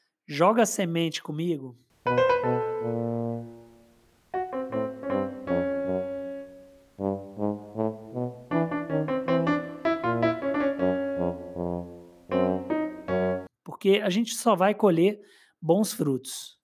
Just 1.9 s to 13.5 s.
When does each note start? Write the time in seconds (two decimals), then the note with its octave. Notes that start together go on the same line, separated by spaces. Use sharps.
2.06 B2 B4
2.18 C5
2.29 B4
2.43 B2 A4
2.82 A#2
4.34 F#4
4.53 C4
4.71 A2 C4
5.03 C#4
5.10 G2 C4
5.47 F2 C#4
5.86 F#2
7.00 G2
7.38 G#2
7.75 A2
8.14 B2
8.51 E3 D4
8.71 D4
8.90 D#3 C#4
9.08 C4
9.27 E3 C4
9.47 D4
9.85 E4
10.04 A#2 F4
10.22 E4
10.42 C#4
10.54 D4
10.60 C#4
10.79 F#2 C#4
11.17 F2
11.56 F2
12.31 F#2 C4
12.70 D#4
13.08 F#2 C#4